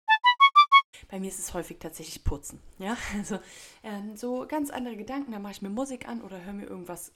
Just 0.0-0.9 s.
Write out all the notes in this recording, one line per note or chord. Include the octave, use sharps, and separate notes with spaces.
A5
B5
C#6
D6
C#6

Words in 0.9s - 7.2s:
bei mir ist es häufig tatsächlich Putzen, ja, also ähm, so ganz andere Gedanken, da mache ich mir Musik an oder höre mir irgendwas